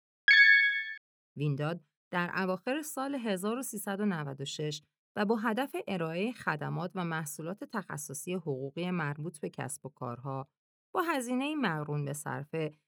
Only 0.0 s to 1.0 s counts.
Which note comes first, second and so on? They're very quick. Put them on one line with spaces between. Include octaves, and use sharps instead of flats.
G#6 C#7 A6